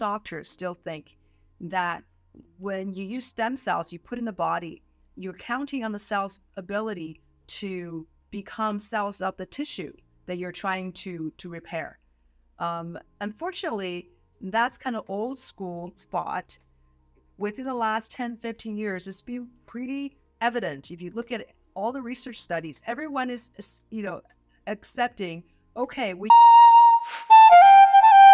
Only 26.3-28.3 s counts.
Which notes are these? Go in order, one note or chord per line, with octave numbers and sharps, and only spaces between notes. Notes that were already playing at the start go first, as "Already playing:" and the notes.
Already playing: A#5
A5
F5
G5
G5
A5
G5